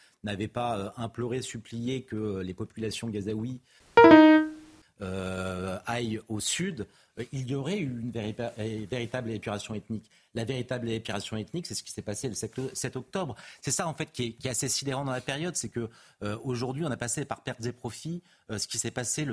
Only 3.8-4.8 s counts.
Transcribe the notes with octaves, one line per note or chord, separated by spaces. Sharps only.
A#4
E4
D#4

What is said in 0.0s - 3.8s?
n'avait pas imploré, supplié que les populations gazaouis